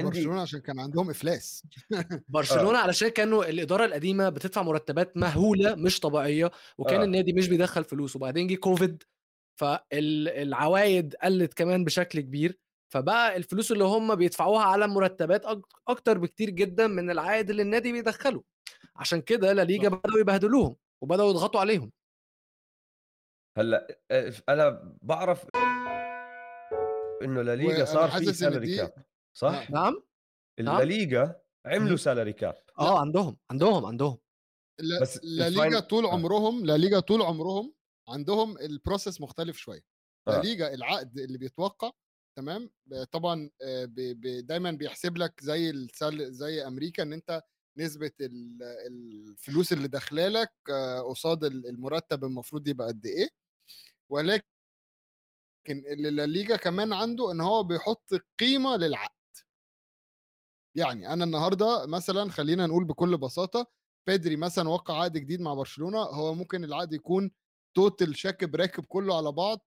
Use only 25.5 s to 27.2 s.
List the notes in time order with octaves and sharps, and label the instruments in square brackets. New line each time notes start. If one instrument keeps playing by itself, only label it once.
[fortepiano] B3 B4
[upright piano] F5
A4 C#5 F#5